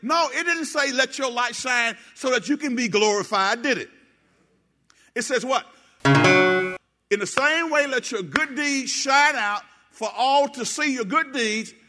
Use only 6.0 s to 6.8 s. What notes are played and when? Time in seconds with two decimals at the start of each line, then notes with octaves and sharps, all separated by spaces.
6.05 C#3
6.15 A#2
6.24 F#3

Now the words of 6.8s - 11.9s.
In the same way, let your good deeds shine out for all to see your good deeds